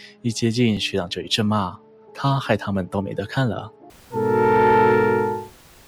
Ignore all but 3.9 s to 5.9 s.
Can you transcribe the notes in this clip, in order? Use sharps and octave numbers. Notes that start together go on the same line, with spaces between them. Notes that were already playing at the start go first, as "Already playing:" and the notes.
G#2 B2 F#4 A4 A#4 A5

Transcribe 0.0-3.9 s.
一接近学长就一阵骂，他害他们都没得看了。